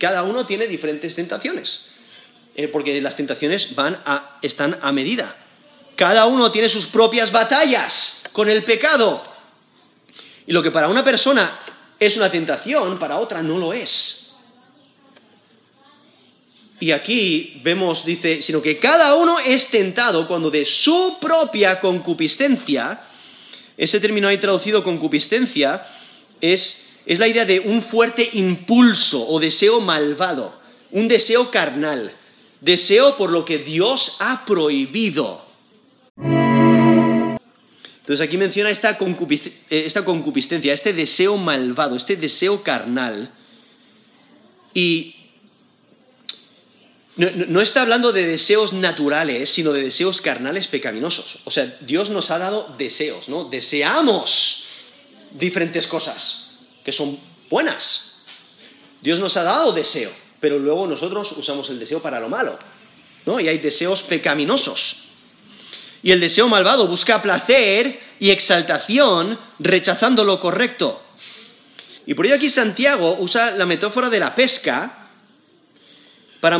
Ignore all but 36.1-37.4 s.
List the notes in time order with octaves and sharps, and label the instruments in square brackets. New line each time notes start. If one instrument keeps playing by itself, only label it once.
[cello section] C#3 A#3 E4